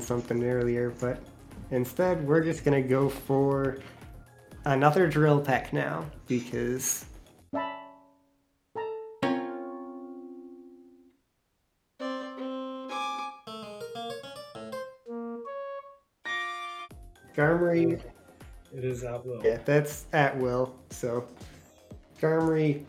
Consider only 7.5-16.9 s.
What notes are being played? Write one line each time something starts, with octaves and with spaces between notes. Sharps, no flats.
C#4 D5 E5 A5 B5
A4 A5 A#5
C4 C#4 F4 A#4 C#5
C4 D5
C4
G#5 D6
A3
G#3
A#4
A#3
C#5
C#4
D5
A2
C5
A#3
C#5
F4 D6 A#6